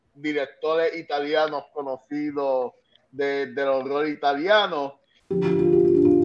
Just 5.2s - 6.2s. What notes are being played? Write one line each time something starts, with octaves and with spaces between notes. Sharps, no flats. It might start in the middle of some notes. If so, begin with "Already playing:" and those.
D3 F3 D4 G4
F4
F4
G4
F4
D4
F4